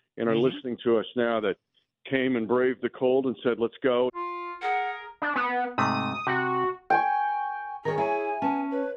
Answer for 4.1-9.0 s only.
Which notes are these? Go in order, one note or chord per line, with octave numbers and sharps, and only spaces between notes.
F4
G#4 A#4 F#5
D4
B3
G#2 C3 A3 D#6
C3 F#4 F#5
G5 G#5 C#6
D#3 G#4 A#4 C#5
E4 C#5 G#5
B3 C#4 A5
B4 C#5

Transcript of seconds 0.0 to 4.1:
and are Mhm. listening to us now that came and braved the cold and said, let's go.